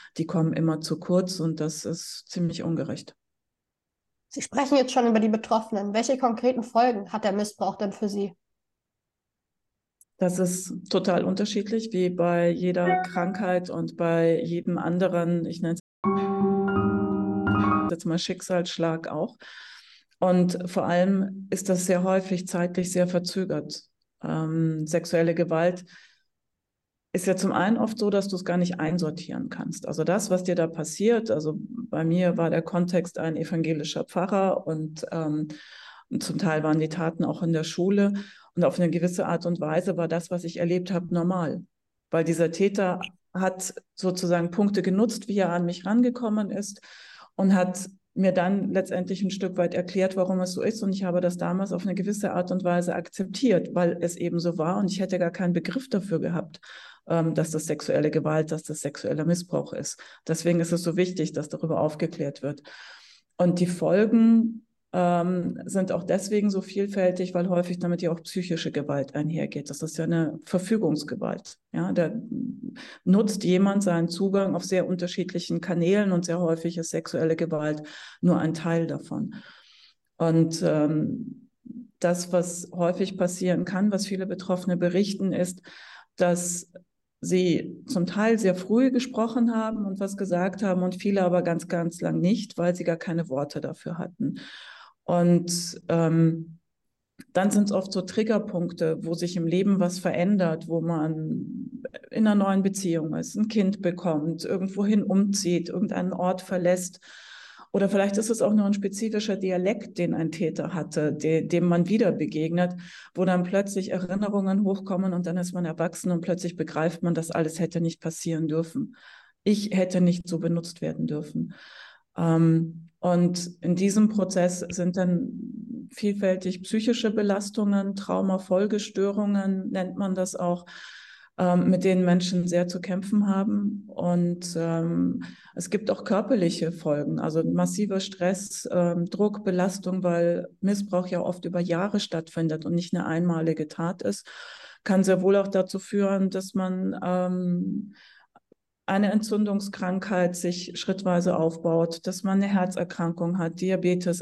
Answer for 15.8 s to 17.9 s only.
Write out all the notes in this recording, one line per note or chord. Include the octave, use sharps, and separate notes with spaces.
G3 C#6
G3
F6
G#2 D#6
G3
G#2 F6
D#6
C#6
D#6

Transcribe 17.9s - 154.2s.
jetzt mal Schicksalsschlag auch. Und vor allem ist das sehr häufig zeitlich sehr verzögert. Ähm, sexuelle Gewalt ist ja zum einen oft so, dass du es gar nicht einsortieren kannst. Also das, was dir da passiert, also bei mir war der Kontext ein evangelischer Pfarrer und ähm, und zum Teil waren die Taten auch in der Schule. Und auf eine gewisse Art und Weise war das, was ich erlebt habe, normal. Weil dieser Täter hat sozusagen Punkte genutzt, wie er an mich rangekommen ist und hat mir dann letztendlich ein Stück weit erklärt, warum es so ist. Und ich habe das damals auf eine gewisse Art und Weise akzeptiert, weil es eben so war. Und ich hätte gar keinen Begriff dafür gehabt, ähm, dass das sexuelle Gewalt, dass das sexueller Missbrauch ist. Deswegen ist es so wichtig, dass darüber aufgeklärt wird. Und die Folgen ähm, sind auch deswegen so vielfältig, weil häufig damit ja auch psychische Gewalt einhergeht. Das ist ja eine Verfügungsgewalt. Ja, da nutzt jemand seinen Zugang auf sehr unterschiedlichen Kanälen und sehr häufig ist sexuelle Gewalt nur ein Teil davon. Und ähm, das, was häufig passieren kann, was viele Betroffene berichten, ist, dass sie zum Teil sehr früh gesprochen haben und was gesagt haben und viele aber ganz, ganz lang nicht, weil sie gar keine Worte dafür hatten. Und ähm, dann sind es oft so Triggerpunkte, wo sich im Leben was verändert, wo man in einer neuen Beziehung ist, ein Kind bekommt, irgendwohin umzieht, irgendeinen Ort verlässt. Oder vielleicht ist es auch nur ein spezifischer Dialekt, den ein Täter hatte, de dem man wieder begegnet, wo dann plötzlich Erinnerungen hochkommen und dann ist man erwachsen und plötzlich begreift man, dass alles hätte nicht passieren dürfen. Ich hätte nicht so benutzt werden dürfen. Ähm, und in diesem Prozess sind dann vielfältig psychische Belastungen, Traumafolgestörungen nennt man das auch, ähm, mit denen Menschen sehr zu kämpfen haben. Und ähm, es gibt auch körperliche Folgen, also massiver Stress, ähm, Druck, Belastung, weil Missbrauch ja oft über Jahre stattfindet und nicht eine einmalige Tat ist, kann sehr wohl auch dazu führen, dass man ähm, eine Entzündungskrankheit sich schrittweise aufbaut, dass man eine Herzerkrankung hat, Diabetes.